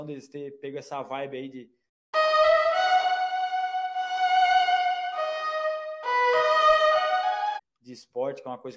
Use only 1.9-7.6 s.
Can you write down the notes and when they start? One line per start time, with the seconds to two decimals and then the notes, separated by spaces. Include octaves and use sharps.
2.14 D#5
2.43 E5
2.74 F#5
3.04 F#5
3.94 F#5
5.14 D#5
6.04 B4
6.33 D#5
6.94 F#5
7.24 G#5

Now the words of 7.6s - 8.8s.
de esporte, que é uma coisa